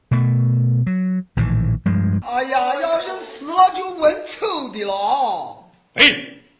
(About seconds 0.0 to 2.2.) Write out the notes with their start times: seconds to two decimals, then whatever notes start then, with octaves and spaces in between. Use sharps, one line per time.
0.11 B2 A3
0.87 F#3
1.37 A#1 A2 D#3 E3
1.86 G2 F3 G#3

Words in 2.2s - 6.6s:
哎呀，要是死了就问臭的了。哎，